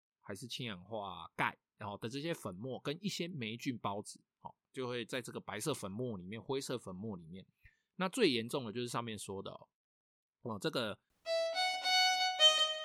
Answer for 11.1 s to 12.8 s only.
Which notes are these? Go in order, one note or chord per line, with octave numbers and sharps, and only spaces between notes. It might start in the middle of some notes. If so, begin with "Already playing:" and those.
E5
F#5
F#5
D#5